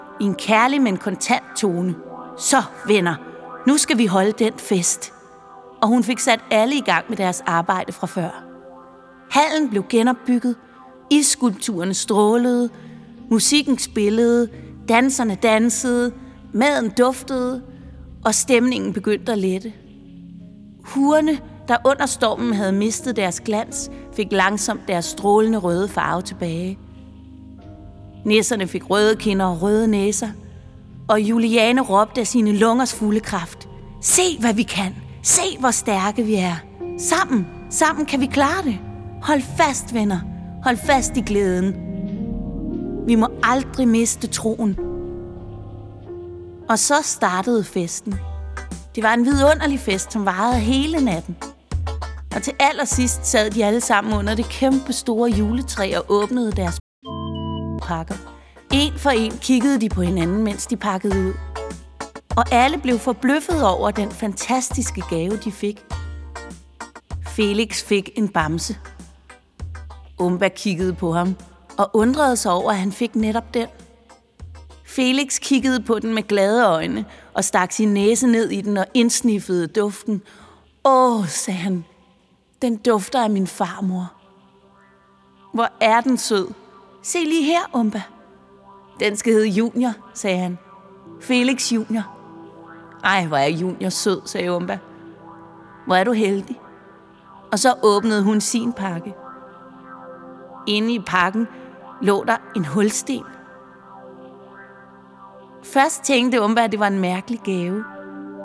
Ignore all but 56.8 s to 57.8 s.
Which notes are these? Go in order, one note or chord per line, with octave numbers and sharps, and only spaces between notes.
F2 D3 A3 E4 C6
B5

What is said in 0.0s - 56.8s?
i en kærlig, men kontant tone. Så, venner, nu skal vi holde den fest. Og hun fik sat alle i gang med deres arbejde fra før. Hallen blev genopbygget, isskulpturerne strålede, musikken spillede, danserne dansede, maden duftede, og stemningen begyndte at lette. Hurene, der under stormen havde mistet deres glans, fik langsomt deres strålende røde farve tilbage. Næserne fik røde kinder og røde næser, og Juliane råbte af sine lungers fulde kraft. Se, hvad vi kan! Se, hvor stærke vi er! Sammen, sammen kan vi klare det! Hold fast, venner! Hold fast i glæden! Vi må aldrig miste troen. Og så startede festen. Det var en vidunderlig fest, som varede hele natten. Og til allersidst sad de alle sammen under det kæmpe store juletræ og åbnede deres